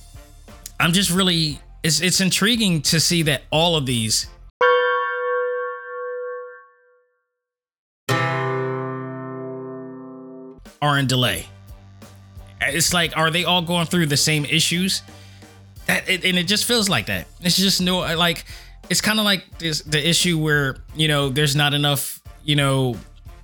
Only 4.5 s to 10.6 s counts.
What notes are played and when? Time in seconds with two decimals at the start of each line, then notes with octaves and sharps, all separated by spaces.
4.61 B4 C#6 F6 G6 A6
8.09 C3 E3